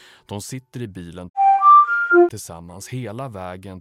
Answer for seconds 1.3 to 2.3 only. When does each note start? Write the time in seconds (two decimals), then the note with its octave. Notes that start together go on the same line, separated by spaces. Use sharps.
1.37 G5
1.59 D6
1.85 F6
2.13 F4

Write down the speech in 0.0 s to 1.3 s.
De sitter i bilen